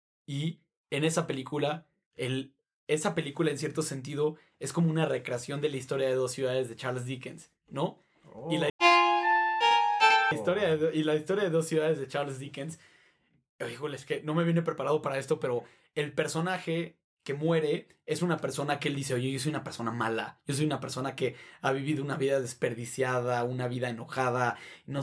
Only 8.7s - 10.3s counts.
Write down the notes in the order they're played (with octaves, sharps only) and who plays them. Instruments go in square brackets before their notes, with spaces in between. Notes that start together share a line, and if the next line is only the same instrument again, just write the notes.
[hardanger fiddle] F4 [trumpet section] G#5
[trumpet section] A5
[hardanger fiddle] A#4 [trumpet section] G#5
[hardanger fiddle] A4 [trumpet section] G5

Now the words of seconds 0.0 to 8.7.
Y en esa película, el, esa película en cierto sentido es como una recreación de la historia de dos ciudades de Charles Dickens, ¿no? Y, la Oh.